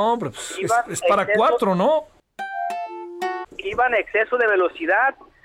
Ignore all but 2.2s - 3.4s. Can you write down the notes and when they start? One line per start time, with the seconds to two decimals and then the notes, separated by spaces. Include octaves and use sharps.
2.39 G5
2.53 F5
2.70 A4
2.88 F4
3.22 F#4 A4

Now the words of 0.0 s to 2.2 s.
No, hombre, pues, es, para cuatro, ¿no?